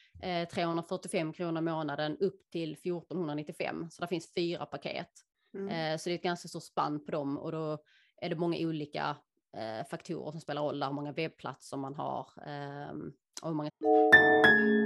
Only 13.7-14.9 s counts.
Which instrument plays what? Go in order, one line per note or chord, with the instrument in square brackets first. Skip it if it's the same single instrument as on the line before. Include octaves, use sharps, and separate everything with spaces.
[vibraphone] D#4 A4 D#5 F#5
[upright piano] A6
[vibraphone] A3 C#4 G#4 [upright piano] G#6